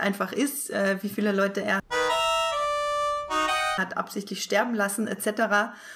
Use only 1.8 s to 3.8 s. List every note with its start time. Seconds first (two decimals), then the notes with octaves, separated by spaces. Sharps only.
1.92 D#3 B4
2.10 E5 A#5
2.52 D5
3.30 D#4 F#4
3.48 D#5 F#5 G5